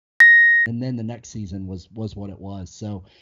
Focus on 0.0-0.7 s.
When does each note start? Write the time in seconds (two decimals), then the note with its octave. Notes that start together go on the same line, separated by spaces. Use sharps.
0.20 A#6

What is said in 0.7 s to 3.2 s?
And then the next season was was what it was. So.